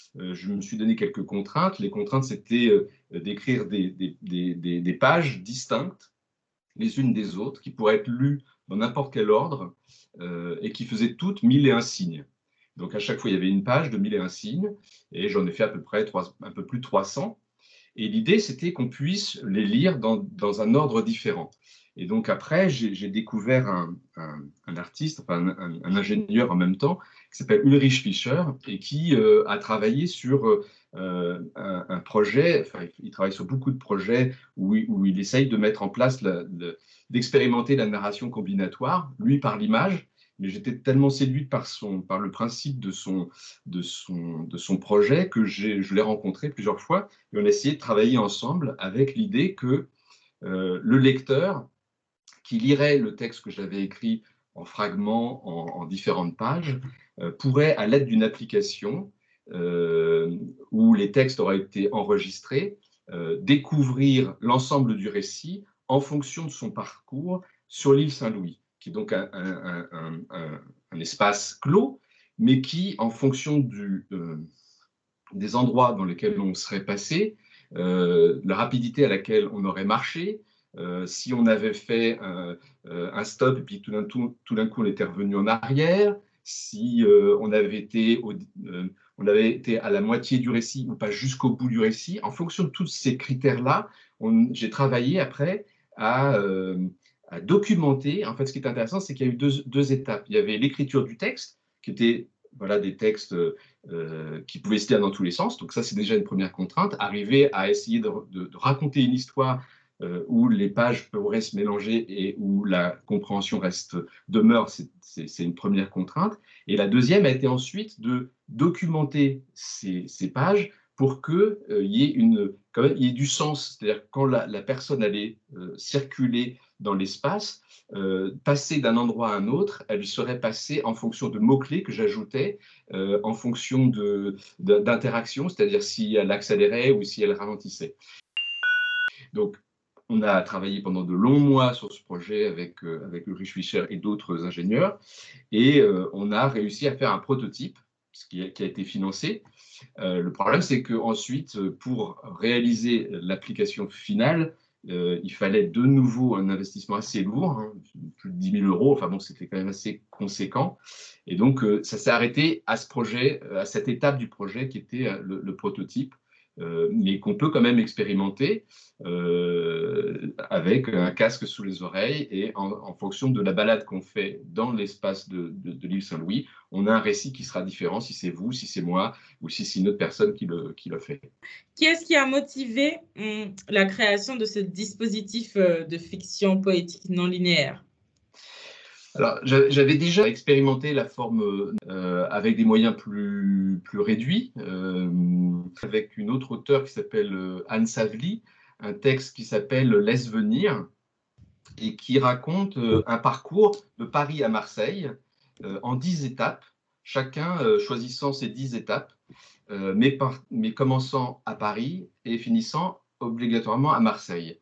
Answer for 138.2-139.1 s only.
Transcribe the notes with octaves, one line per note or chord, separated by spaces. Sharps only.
F7
F#6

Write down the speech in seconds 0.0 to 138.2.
je me suis donné quelques contraintes. Les contraintes, c'était d'écrire des, pages distinctes, les unes des autres, qui pourraient être lues dans n'importe quel ordre et qui faisaient toutes mille et un signes. Donc, à chaque fois, il y avait une page de mille et un signes, et j'en ai fait à peu près un peu plus de 300. Et l'idée, c'était qu'on puisse les lire dans, dans, un ordre différent. Et donc après, j'ai découvert un, un, artiste, enfin un, ingénieur en même temps, qui s'appelle Ulrich Fischer, et qui euh, a travaillé sur euh, un, projet, enfin il travaille sur beaucoup de projets où, où il essaye de mettre en place, d'expérimenter la narration combinatoire, lui par l'image, mais j'étais tellement séduite par, son, par le principe de son, de son, de son projet que je l'ai rencontré plusieurs fois et on a essayé de travailler ensemble avec l'idée que euh, le lecteur qui lirait le texte que j'avais écrit en fragments, en, différentes pages, euh, pourrait, à l'aide d'une application euh, où les textes auraient été enregistrés, découvrir l'ensemble du récit en fonction de son parcours sur l'île Saint-Louis qui est donc un, espace clos, mais qui, en fonction euh, des endroits dans lesquels on serait passé, euh, la rapidité à laquelle on aurait marché, euh, si on avait fait un stop et puis tout d'un coup on était revenu en arrière, si on, avait été on avait été à la moitié du récit ou pas jusqu'au bout du récit. En fonction de tous ces critères-là, j'ai travaillé après à, documenter. En fait, ce qui est intéressant, c'est qu'il y a eu deux, deux étapes. Il y avait l'écriture du texte, qui était voilà, des textes euh, qui pouvaient se lire dans tous les sens. Donc ça, c'est déjà une première contrainte. Arriver à essayer de, raconter une histoire euh, où les pages pourraient se mélanger et où la compréhension reste demeure, c'est une première contrainte. Et la deuxième a été ensuite de documenter ces, pages pour qu'il euh, y, ait une, quand même, y ait du sens. C'est-à-dire quand la, la personne allait circuler dans l'espace, euh, passer d'un endroit à un autre, elle serait passée en fonction de mots-clés que j'ajoutais, euh, en fonction d'interaction, c'est-à-dire si elle accélérait ou si elle ralentissait.